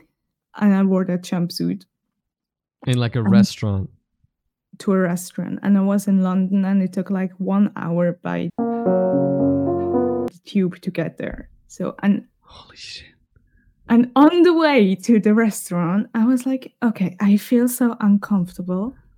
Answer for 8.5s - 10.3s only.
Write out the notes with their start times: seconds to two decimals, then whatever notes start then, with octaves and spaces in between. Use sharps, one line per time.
8.58 A#3
8.86 F#3
9.12 C#3
9.39 F#2
9.66 F4
9.94 B3